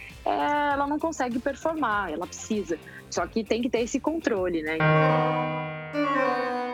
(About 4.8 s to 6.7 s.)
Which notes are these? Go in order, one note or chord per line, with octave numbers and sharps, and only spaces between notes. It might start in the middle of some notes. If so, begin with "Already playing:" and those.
Already playing: D#3
C#4
C4
B3
D4
C#4
C4
B3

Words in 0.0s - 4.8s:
é, ela não consegue performar, ela precisa. Só que tem que ter esse controle, né?